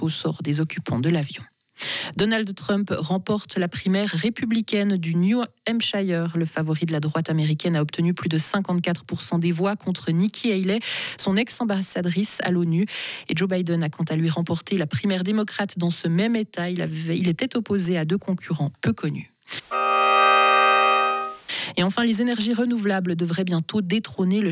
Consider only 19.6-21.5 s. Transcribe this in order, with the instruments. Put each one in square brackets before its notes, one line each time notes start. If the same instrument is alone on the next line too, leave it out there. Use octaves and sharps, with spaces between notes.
[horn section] A#3 G4 C5 D5 D#5